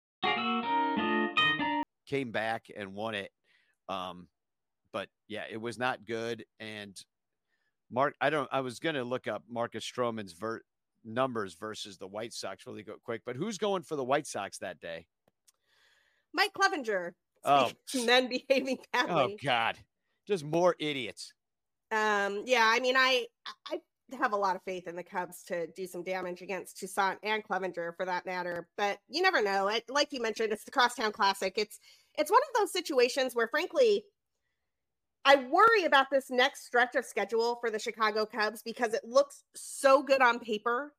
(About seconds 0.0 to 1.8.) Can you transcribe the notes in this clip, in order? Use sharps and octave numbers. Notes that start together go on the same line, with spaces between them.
F#4 G#4 D5 F5
A#3 F#4 E6
C#4 D#4 A#4
A3 D4 F4 D#5
D3 D#3 D#5 D#6
D4 D5 A#5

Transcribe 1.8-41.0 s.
came back and won it. Um, but yeah, it was not good. And Mark, I don't. I was going to look up Marcus Stroman's ver- numbers versus the White Sox really go quick. But who's going for the White Sox that day? Mike Clevinger. Oh, men behaving badly. Oh God, just more idiots. Um, yeah, I mean, I I have a lot of faith in the Cubs to do some damage against Toussaint and Clevinger for that matter. But you never know. It, like you mentioned, it's the Crosstown Classic. It's it's one of those situations where, frankly, I worry about this next stretch of schedule for the Chicago Cubs because it looks so good on paper.